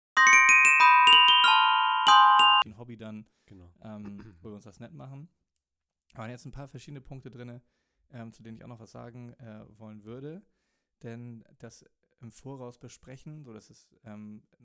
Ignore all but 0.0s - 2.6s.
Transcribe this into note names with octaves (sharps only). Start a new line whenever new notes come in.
C6 D#6 G6 A#6
C#7
D7
D#7
E7
B5 D#6 G6
F7
F#7
G7
A5 C6 F6
G#5 C6 D#6 G6 F#7
F7